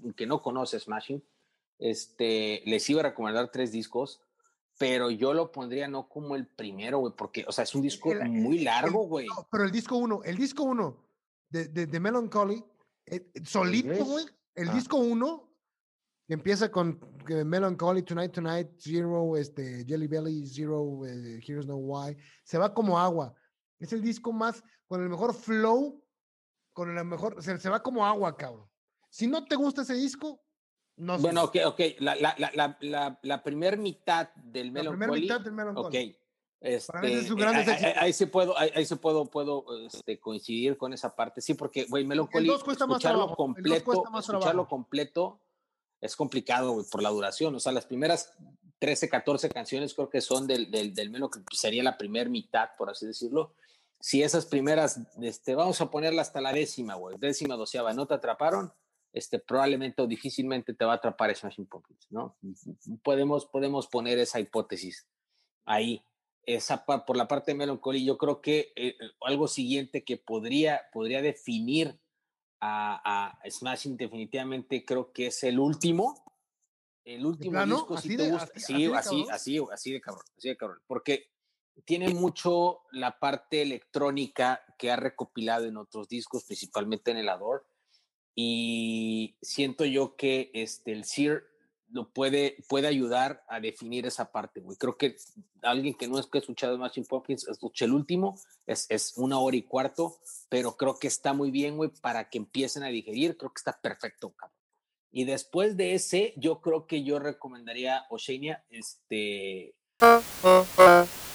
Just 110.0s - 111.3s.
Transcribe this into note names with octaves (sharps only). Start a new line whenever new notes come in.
A#3
F#3
F#3
F3